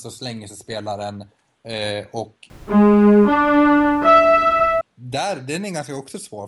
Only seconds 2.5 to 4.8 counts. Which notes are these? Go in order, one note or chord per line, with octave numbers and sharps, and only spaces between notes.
G#3
D4
E5